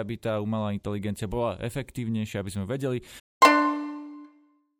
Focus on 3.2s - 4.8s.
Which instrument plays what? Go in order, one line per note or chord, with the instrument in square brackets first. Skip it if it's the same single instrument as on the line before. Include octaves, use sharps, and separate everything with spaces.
[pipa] D4 C6